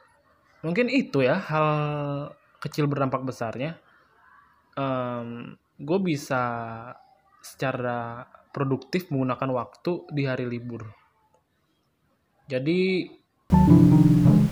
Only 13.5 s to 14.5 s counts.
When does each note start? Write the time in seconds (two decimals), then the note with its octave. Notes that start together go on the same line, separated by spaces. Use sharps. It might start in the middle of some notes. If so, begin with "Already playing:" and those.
13.52 D#2 F#3 A5
13.67 G1 C3 E3 F3 D4
13.92 D#3
14.25 C#3 E3 G#3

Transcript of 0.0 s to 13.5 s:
Mungkin itu ya hal kecil berdampak besarnya. Um, gue bisa secara produktif menggunakan waktu di hari libur. Jadi